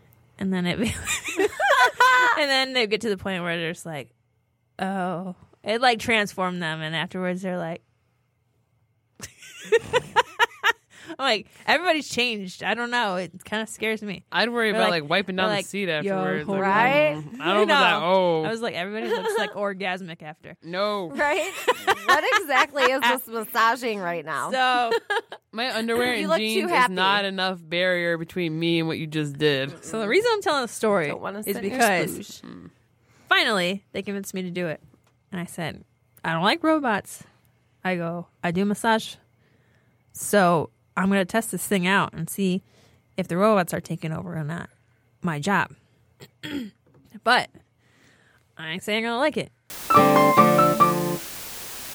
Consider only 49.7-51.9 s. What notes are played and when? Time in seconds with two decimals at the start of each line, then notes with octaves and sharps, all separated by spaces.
49.90 E6
49.94 D2 D3 G3 C4 D6
50.16 C6
50.37 D3 F3 A3 D4 D6
50.58 E6
50.80 D3 F3 D6